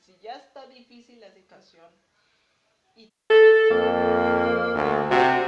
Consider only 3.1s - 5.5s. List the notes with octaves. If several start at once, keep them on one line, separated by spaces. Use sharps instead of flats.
A4
F2 A#3
D2
C3 F#4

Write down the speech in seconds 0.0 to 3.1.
Si ya está difícil la situación y